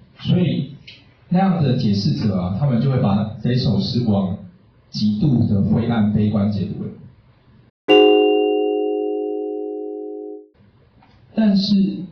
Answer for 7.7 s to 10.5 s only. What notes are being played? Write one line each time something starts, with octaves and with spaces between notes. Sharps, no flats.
D#4 F#4 G#4 C5 F#5 F7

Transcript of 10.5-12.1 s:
但是